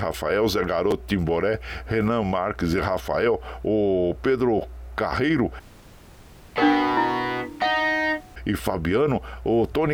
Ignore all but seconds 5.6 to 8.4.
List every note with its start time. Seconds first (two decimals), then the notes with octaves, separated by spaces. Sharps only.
6.58 B2 B3 D4 A#4
6.97 E4
7.62 D#4 F#5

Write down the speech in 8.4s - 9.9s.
e Fabiano, o Tony